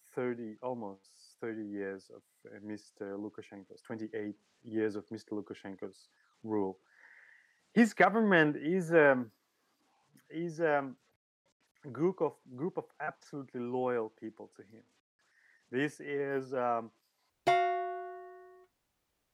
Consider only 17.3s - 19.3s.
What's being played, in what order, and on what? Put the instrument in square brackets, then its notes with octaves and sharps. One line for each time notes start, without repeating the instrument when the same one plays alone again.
[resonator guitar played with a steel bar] F#4 F5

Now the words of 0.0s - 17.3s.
thirty, almost thirty years of uh, Mr. Lukashenko's twenty-eight years of Mr. Lukashenko's rule. His government is um, is um, a group of group of absolutely loyal people to him. This is um,